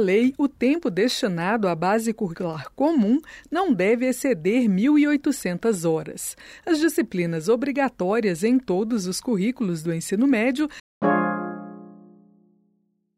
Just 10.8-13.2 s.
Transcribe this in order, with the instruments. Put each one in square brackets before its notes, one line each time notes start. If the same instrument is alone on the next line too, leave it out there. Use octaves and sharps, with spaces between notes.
[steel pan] F3 G#3 D4 F4 G#4 C#5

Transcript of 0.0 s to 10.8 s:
lei, o tempo destinado à base curricular comum não deve exceder 1.800 horas. As disciplinas obrigatórias em todos os currículos do ensino médio